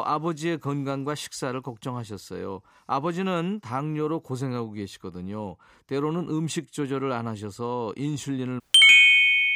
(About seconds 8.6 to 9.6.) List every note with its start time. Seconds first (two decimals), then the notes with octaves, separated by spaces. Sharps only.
8.74 G7
8.82 C#7
8.89 D#7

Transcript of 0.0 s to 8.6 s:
아버지의 건강과 식사를 걱정하셨어요. 아버지는 당뇨로 고생하고 계시거든요. 때로는 음식 조절을 안 하셔서 인슐린을